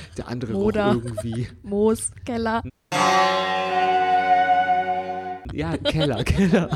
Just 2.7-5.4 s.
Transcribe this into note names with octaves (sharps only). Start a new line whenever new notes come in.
F#2 F3
F#5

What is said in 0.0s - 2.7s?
der andere Moder. roch irgendwie. Moos, Keller.